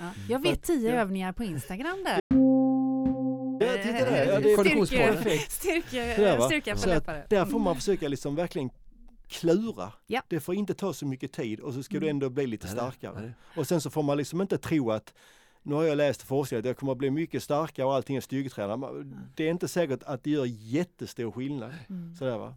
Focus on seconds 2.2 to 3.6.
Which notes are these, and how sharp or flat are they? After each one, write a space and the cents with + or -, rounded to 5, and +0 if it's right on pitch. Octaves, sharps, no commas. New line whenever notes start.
C4 +10
C4 -20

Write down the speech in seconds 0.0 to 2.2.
Ja. Jag För vet tio ja. övningar på Instagram där.